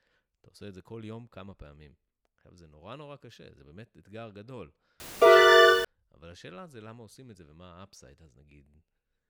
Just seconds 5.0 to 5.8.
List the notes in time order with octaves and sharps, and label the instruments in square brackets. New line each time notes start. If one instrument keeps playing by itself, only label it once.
[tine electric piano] F#4 G#4 [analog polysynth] A#4 E5 [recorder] D6 [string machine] F#6 A6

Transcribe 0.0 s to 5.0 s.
אתה עושה את זה כל יום כמה פעמים. עכשיו, זה נורא נורא קשה, זה באמת אתגר גדול.